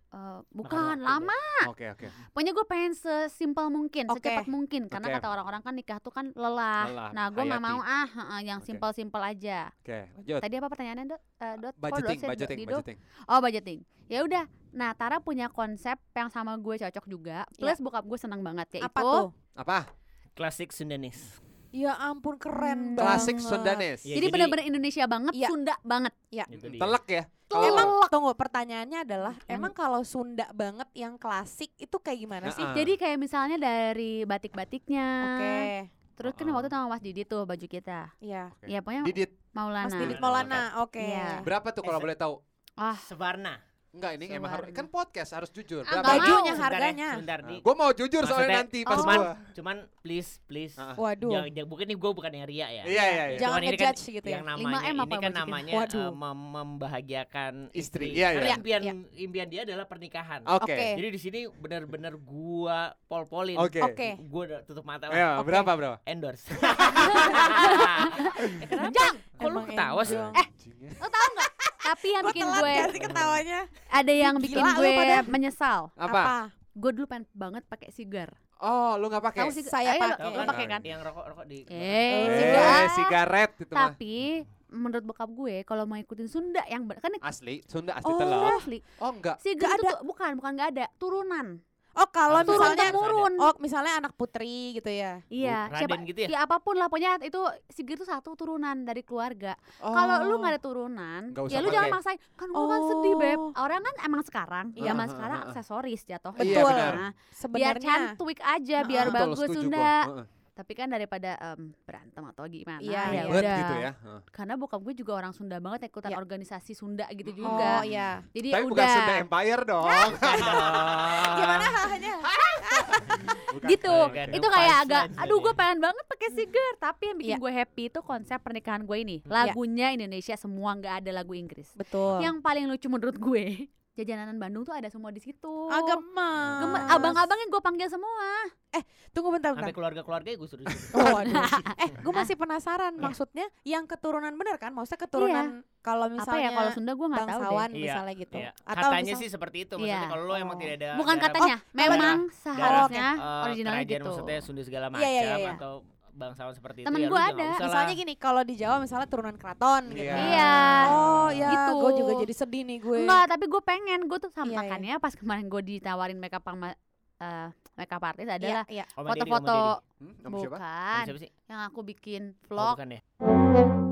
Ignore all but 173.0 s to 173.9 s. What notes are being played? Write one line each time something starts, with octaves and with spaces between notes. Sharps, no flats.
F#2 F#3 A3 C4
B3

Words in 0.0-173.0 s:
Eh, bukan lama. Oke, oke. Pokoknya gue pengen sesimpel mungkin, Oke. secepat mungkin karena Oke. kata orang-orang kan nikah tuh kan lelah. Lelah, Nah, gue nggak mau ah heeh, yang Oke. simpel-simpel aja. Oke, lanjut. Tadi apa pertanyaannya, Dot? Eh, Dot? Budgeting, dosen, budgeting, Dido? budgeting. Oh, budgeting. Ya udah. Nah, Tara punya konsep yang sama gue cocok juga. Plus bokap gue seneng banget yaitu Apa tuh? Apa? Klasik Sundanis. Ya ampun keren banget. Klasik Sundanes. Ya, jadi jadi- bener-bener Indonesia banget, Iya. Sunda banget. Ya. Itu dia. Telek ya. Tuh, Kalau- emang tunggu pertanyaannya adalah Yang- emang kalau Sunda banget yang klasik itu kayak gimana sih? Heeh. Jadi kayak misalnya dari batik-batiknya. Oke. Terus kan Heeh. waktu itu sama Mas Didi tuh baju kita. Iya. Oke. Ya pokoknya Didit Maulana. Mas Didit Maulana. Oke. Iya. berapa tuh kalau Eh, boleh tahu? Ah, Sevarna. Enggak, ini emang harus kan podcast harus jujur. Ah, Bajunya. Sebentar ya, harganya. Sebentar nih. Gue mau jujur soalnya nanti pas cuman, gua. cuman please, please. Ah. Waduh. Jangan, jangan, bukan ini gue bukan yang ria ya. Iya, iya, iya. Jangan Cuman ini ngejudge gitu ya. Yang 5M namanya apa ini kan namanya Waduh. eh, mem- membahagiakan Istri. istri. Iya, Karena iya. impian Iya. impian dia adalah pernikahan. Oke. Oke. Jadi di sini benar-benar gua pol-polin. Oke. Oke. Gua udah tutup mata Ayo, lah. berapa berapa? Endorse. Eh, kenapa? Jang, Kok lu ketawa sih? Eh, lo tau nggak? Tapi yang bikin telat gue gak sih ketawanya? ada yang Gila bikin lu gue pada. menyesal. Apa? gue dulu pengen banget pakai sigar. Oh, lu nggak pakai? Saya pakai. lo pakai kan? Yang rokok-rokok di Eh, Eh, sigar. sigaret itu mah. Tapi menurut bokap gue kalau mau ikutin Sunda yang ber- kan Asli, Sunda asli Oh. telur. asli. Oh, enggak. Sigar itu tuh bukan bukan nggak ada turunan. Oh kalau Harus Turun misalnya ada. temurun. Oh misalnya anak putri gitu ya. Iya, Raden siapa gitu ya? ya apa pun lah pokoknya itu Sigir itu satu turunan dari keluarga. Oh. Kalau lu nggak ada turunan, usah ya lu pakai. jangan maksain. Kan gua kan Oh. sedih, Beb. Orang kan emang sekarang, Iya. zaman Heeh, sekarang heeh. aksesoris jatuh. Iya, benar. Nah, biar Sebenarnya cantuik aja, biar Betul, bagus Sunda. Tapi kan daripada em, berantem atau gimana, Iya, ya iya. Ribet udah. gitu ya. Heeh. Karena bokap gue juga orang Sunda banget ikutan Iya. organisasi Sunda gitu Oh juga. iya. Jadi Tapi udah bukan Sunda Empire dong. Gimana halnya? Bukan. gitu Bukan. itu kayak agak aja aduh gue pengen banget pakai sigar tapi yang bikin Iya. gue happy itu konsep pernikahan gue ini lagunya Indonesia semua nggak ada lagu Inggris Betul. yang paling lucu menurut gue jajanan Bandung tuh ada semua di situ ah, gemes. Gemes. abang-abangnya gue panggil semua Tunggu bentar bentar. Sampai keluarga-keluarga gue suruh Oh, aduh. eh, gue masih penasaran. Maksudnya yang keturunan bener kan? Maksudnya keturunan kalau apa misalnya ya kalau Sunda gue nggak tahu bangsawan deh Iya, misalnya gitu. iya. Atau Katanya misal- sih seperti itu maksudnya Iya. kalau lo emang Oh. tidak ada bukan darah- katanya memang seharusnya eh, originalnya kerajaan gitu maksudnya Sunda segala macam Iya, iya, iya. atau bangsawan seperti Temen itu ya gua lu ada. Misalnya lah. gini, kalau di Jawa misalnya turunan keraton gitu. Iya. iya Oh ya, Gitu. gue juga jadi sedih nih gue. Enggak, tapi gue pengen gue tuh sama Iya, iya. makanya pas kemarin gue ditawarin makeup sama eh, makeup artist Iya, adalah iya. Deddy, Oma foto-foto Hmm, sama siapa? Bukan Siapa sih? yang aku bikin Oh, vlog bukan ya?